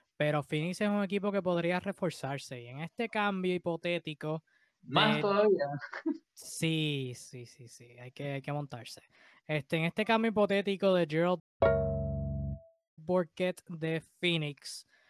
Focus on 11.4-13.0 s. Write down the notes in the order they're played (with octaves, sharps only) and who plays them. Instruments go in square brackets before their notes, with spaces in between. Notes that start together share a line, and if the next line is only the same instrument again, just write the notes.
[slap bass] C#2 F#2 [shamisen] A#4 C#5 [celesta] E5